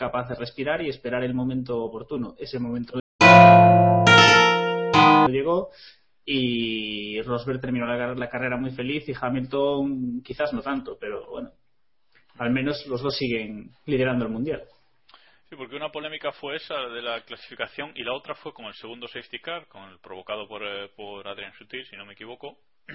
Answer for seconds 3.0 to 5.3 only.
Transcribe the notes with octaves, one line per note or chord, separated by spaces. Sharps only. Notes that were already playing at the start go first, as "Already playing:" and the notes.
A2 F3 A3 B4
A#4
A4
A#4
D#3 G#3 B3